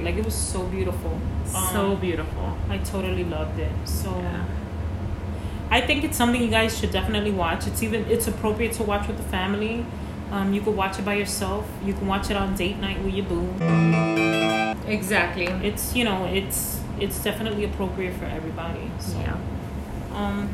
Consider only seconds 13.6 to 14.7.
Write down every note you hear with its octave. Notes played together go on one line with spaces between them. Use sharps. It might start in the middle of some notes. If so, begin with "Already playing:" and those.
Already playing: E2 D5
A2
A2
A2 G5
E5
A2
G5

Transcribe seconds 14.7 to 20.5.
Exactly. It's you know it's it's definitely appropriate for everybody. So, yeah. Um.